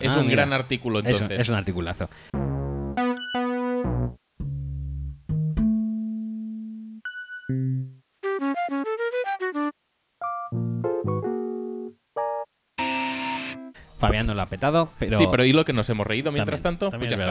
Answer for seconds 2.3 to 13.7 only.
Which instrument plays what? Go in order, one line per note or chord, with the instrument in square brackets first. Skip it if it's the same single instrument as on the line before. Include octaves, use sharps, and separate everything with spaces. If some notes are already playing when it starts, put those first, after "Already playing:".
[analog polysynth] C#2
B3
F#6
B3
B1
[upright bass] C#2
D#3
A3
[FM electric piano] F#6
C3
[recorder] G4
C#4
F5
C#4
A4
A#4
B4
G5
F#4
D4
[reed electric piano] F5 D6
A#2 F3 A#3
F4 G#4 A4 C5
G#2 D#3 F#4 B4 C#6
A#3 F#4 G#4
A#4 D5 G#5 A#5
[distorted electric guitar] C3 D4 [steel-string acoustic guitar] C4 E4 [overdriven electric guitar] A#5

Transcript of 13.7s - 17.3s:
Fabián no lo ha petado, pero. Sí, pero y lo que nos hemos reído mientras también- tanto, también pues ya es